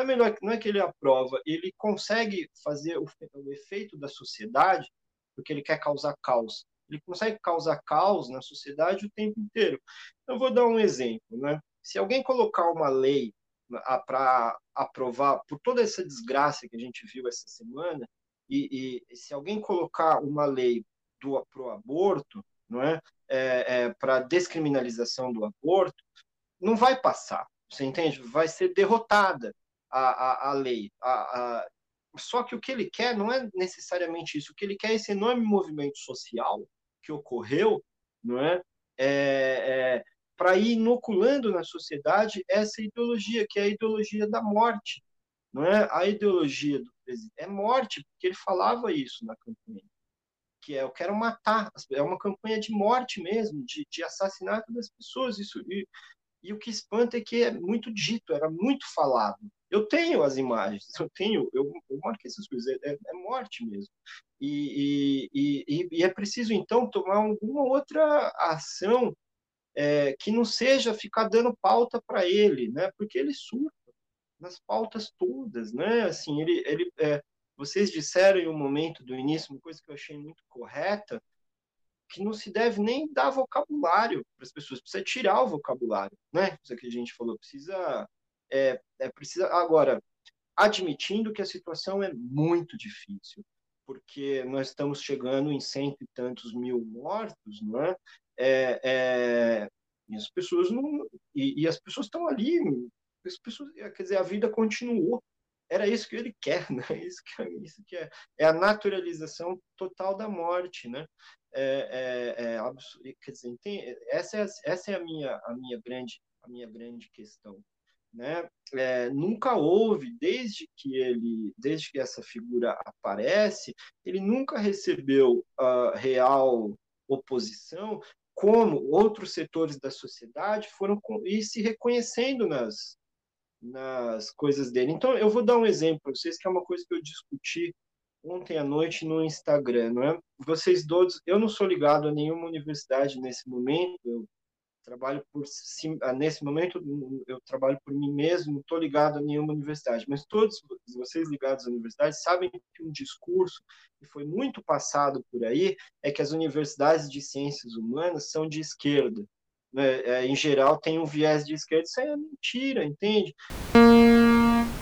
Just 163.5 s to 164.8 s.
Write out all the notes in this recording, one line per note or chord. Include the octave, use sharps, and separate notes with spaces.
A#3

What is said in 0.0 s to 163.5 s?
é melhor, não é que ele aprova, ele consegue fazer o, o efeito da sociedade, porque ele quer causar caos. Ele consegue causar caos na sociedade o tempo inteiro. Eu vou dar um exemplo, né? Se alguém colocar uma lei para aprovar por toda essa desgraça que a gente viu essa semana, e, e se alguém colocar uma lei do pro aborto, não é? é, é para descriminalização do aborto, não vai passar, você entende? Vai ser derrotada a, a, a lei. A, a, só que o que ele quer não é necessariamente isso, o que ele quer é esse enorme movimento social que ocorreu, não é? é, é para ir inoculando na sociedade essa ideologia, que é a ideologia da morte, não é? A ideologia do presidente é morte, porque ele falava isso na campanha que é eu quero matar, é uma campanha de morte mesmo, de, de assassinato das pessoas, isso, e, e o que espanta é que é muito dito, era muito falado. Eu tenho as imagens, eu tenho, eu, eu marquei essas coisas, é, é morte mesmo. E, e, e, e, é preciso, então, tomar alguma outra ação é, que não seja ficar dando pauta para ele, né? Porque ele surta nas pautas todas, né? Assim, ele, ele é, vocês disseram em um momento do início uma coisa que eu achei muito correta, que não se deve nem dar vocabulário para as pessoas, precisa tirar o vocabulário, né? Isso que a gente falou, precisa, é, é precisa agora admitindo que a situação é muito difícil, porque nós estamos chegando em cento e tantos mil mortos, não é? é, é e as pessoas não e, e as pessoas estão ali as pessoas, quer dizer, a vida continuou. Era isso que ele quer, né? Isso que, é, isso que é, é a naturalização total da morte, né? É, é, é quer dizer, tem, essa é, essa é a minha, a minha grande, a minha grande questão né? É, nunca houve, desde que ele, desde que essa figura aparece, ele nunca recebeu uh, real oposição, como outros setores da sociedade foram e se reconhecendo nas, nas coisas dele. Então, eu vou dar um exemplo para vocês, que é uma coisa que eu discuti ontem à noite no Instagram, não é? Vocês todos, eu não sou ligado a nenhuma universidade nesse momento, eu trabalho por ah, nesse momento eu trabalho por mim mesmo, não estou ligado a nenhuma universidade, mas todos vocês ligados à universidade sabem que um discurso que foi muito passado por aí é que as universidades de ciências humanas são de esquerda. Né? É, em geral tem um viés de esquerda, isso é mentira, entende?